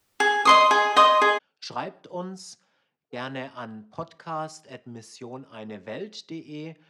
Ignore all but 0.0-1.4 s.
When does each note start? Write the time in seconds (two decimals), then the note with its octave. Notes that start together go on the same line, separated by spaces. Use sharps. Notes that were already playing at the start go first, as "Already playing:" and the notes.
0.20 G#4
0.45 D#5 C6 D#6
0.71 G#4
0.96 D#5 C6 D#6
1.22 G#4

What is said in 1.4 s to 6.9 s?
Schreibt uns gerne an podcast.missioneinewelt.de,